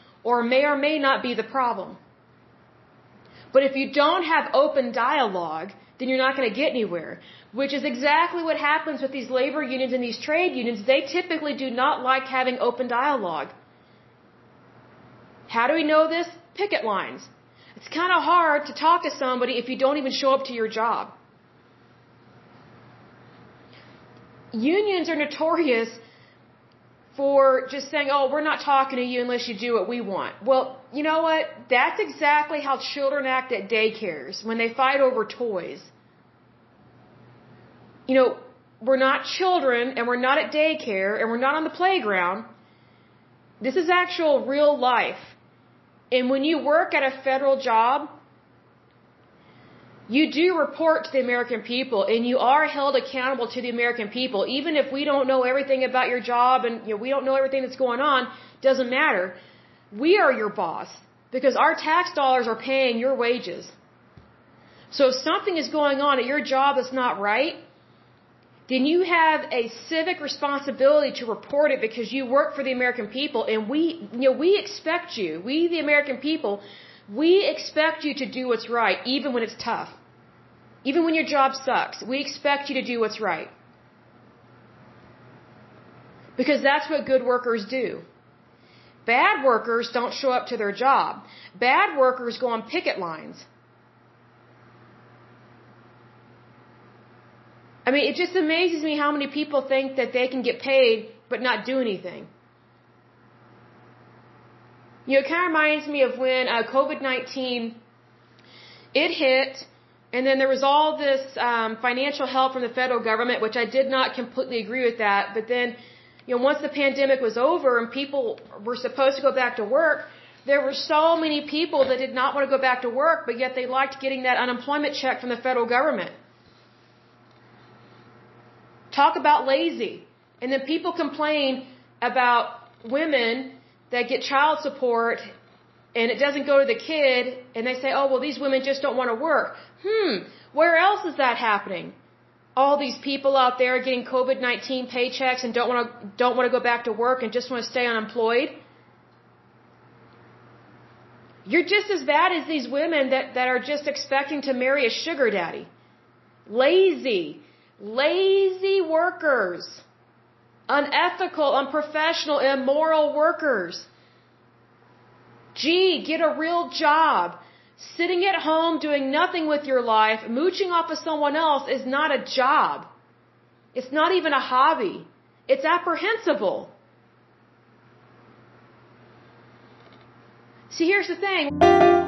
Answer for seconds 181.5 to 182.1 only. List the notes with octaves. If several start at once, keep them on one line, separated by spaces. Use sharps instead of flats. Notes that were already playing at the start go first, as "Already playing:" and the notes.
Already playing: F2 D3
F4 G4
F4 G4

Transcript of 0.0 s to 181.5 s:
or may or may not be the problem. But if you don't have open dialogue, then you're not going to get anywhere. Which is exactly what happens with these labor unions and these trade unions. They typically do not like having open dialogue. How do we know this? Picket lines. It's kind of hard to talk to somebody if you don't even show up to your job. Unions are notorious for just saying, oh, we're not talking to you unless you do what we want. Well, you know what? That's exactly how children act at daycares when they fight over toys. You know, we're not children and we're not at daycare and we're not on the playground. This is actual real life. And when you work at a federal job, you do report to the American people and you are held accountable to the American people. Even if we don't know everything about your job and you know, we don't know everything that's going on, doesn't matter. We are your boss because our tax dollars are paying your wages. So if something is going on at your job that's not right, then you have a civic responsibility to report it because you work for the American people and we, you know, we expect you, we the American people, we expect you to do what's right, even when it's tough. Even when your job sucks, we expect you to do what's right. Because that's what good workers do. Bad workers don't show up to their job. Bad workers go on picket lines. I mean, it just amazes me how many people think that they can get paid but not do anything. You know, it kind of reminds me of when uh, COVID-19, it hit, and then there was all this um, financial help from the federal government, which I did not completely agree with that. But then, you know, once the pandemic was over and people were supposed to go back to work, there were so many people that did not want to go back to work, but yet they liked getting that unemployment check from the federal government. Talk about lazy. And then people complain about women that get child support and it doesn't go to the kid and they say, oh, well, these women just don't want to work. Hmm, where else is that happening? All these people out there getting COVID-19 paychecks and don't want to, don't want to go back to work and just want to stay unemployed. You're just as bad as these women that, that are just expecting to marry a sugar daddy. Lazy. Lazy workers unethical, unprofessional, immoral workers. Gee, get a real job. Sitting at home doing nothing with your life, mooching off of someone else is not a job. It's not even a hobby. It's apprehensible. See, here's the thing.